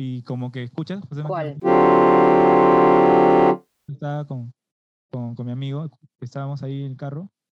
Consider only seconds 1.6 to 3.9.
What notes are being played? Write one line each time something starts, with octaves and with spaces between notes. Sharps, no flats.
D3 F#3 C4 F4 G4